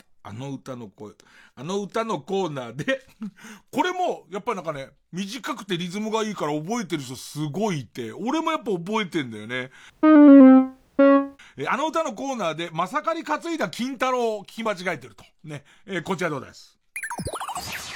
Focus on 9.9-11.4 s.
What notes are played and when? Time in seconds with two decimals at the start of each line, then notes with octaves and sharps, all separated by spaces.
10.03 D#4
10.15 D4
10.28 C#4
10.40 C4
10.99 C#4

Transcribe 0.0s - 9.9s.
あの歌の声、あの歌のコーナーでこれも、やっぱなんかね、短くてリズムがいいから覚えてる人すごいいて、俺もやっぱ覚えてんだよね。